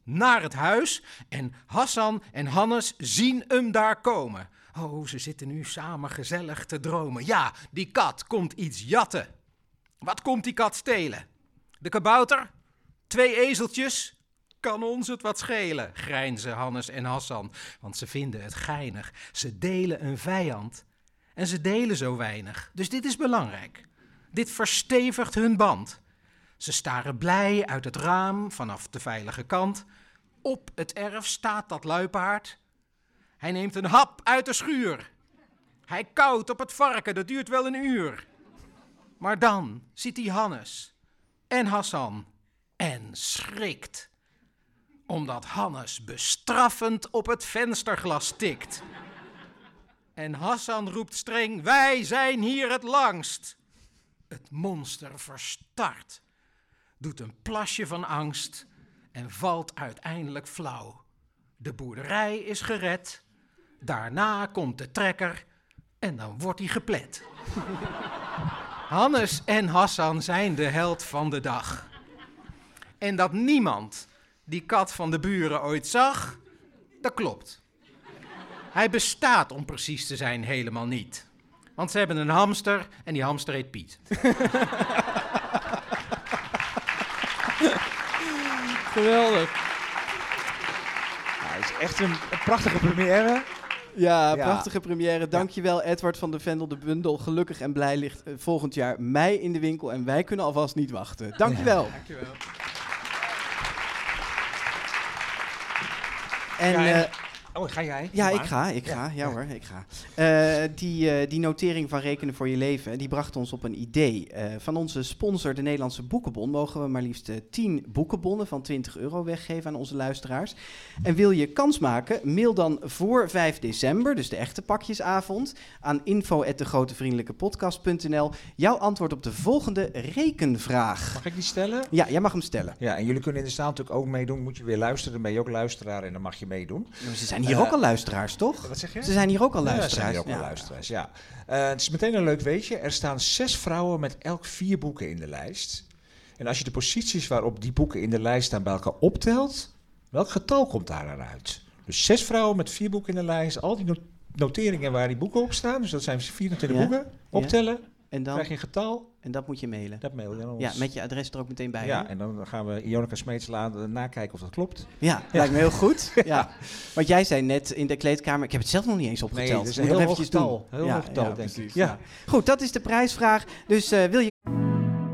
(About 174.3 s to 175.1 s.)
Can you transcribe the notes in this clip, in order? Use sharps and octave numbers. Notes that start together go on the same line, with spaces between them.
A#2 E3 G#3 B3 C#4